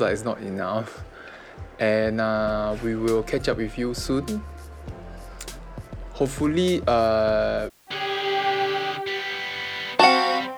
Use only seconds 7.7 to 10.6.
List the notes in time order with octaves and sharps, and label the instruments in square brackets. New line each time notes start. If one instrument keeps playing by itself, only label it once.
[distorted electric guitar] D3 G#4 [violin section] G4
[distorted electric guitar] G3 B3
[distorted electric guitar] G3 [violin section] C4 [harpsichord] F#4 F5 [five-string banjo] F#5 A5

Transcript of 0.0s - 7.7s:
like it's not enough, and uh, we will catch up with you soon. Hopefully, uh,